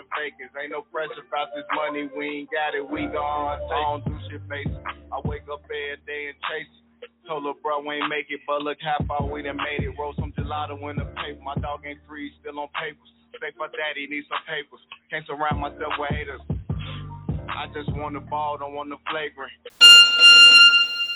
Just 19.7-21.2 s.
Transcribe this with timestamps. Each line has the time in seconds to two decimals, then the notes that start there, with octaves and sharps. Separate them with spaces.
19.81 F6
20.21 F6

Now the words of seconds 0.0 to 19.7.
of Vegas. Ain't no pressure about this money, we ain't got it, we gon' take. I don't do shit basic. I wake up every day and chase it. Told her bro we ain't make it, but look how far we done made it. Roll some gelato in the paper, my dog ain't free, still on papers. Say my daddy, need some papers. Can't surround myself with haters. I just want the ball, don't want the flagrant.